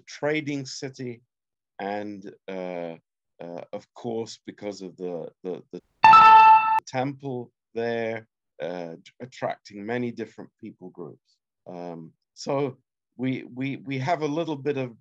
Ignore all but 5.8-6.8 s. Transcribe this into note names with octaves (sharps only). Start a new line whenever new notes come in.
A5
E6
A5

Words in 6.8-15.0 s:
temple there, uh, attracting many different people groups. Um, so we we we have a little bit of